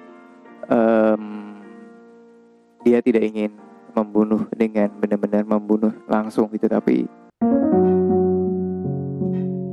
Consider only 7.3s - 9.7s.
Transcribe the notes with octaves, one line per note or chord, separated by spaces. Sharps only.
A#3
C#4
D#4
F#2 F#4
F#2 F#4
F#2
C#3
F#3